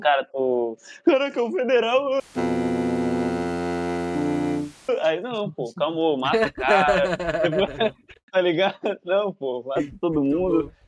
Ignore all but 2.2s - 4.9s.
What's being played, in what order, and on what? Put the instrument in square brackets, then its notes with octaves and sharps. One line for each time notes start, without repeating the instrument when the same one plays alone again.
[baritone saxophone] F2 [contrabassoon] B2
[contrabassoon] D3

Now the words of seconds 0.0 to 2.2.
o cara, tô. Caraca, o federal.